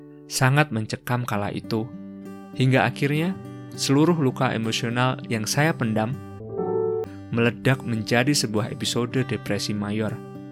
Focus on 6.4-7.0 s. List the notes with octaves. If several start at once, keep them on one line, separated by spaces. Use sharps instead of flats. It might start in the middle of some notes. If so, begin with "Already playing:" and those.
Already playing: A2
G4
F#3 A4